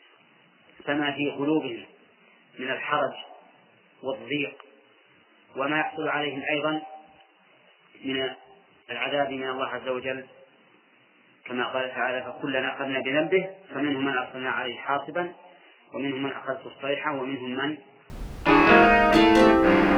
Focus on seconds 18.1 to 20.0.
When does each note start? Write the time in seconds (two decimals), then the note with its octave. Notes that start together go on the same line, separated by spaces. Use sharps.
18.46 E3 D4 F#4 G#4
18.65 G#2 G#3 A#3
18.82 D#4
19.13 A3 E4 A4 F5
19.35 C4 G4 E5
19.64 G2 F3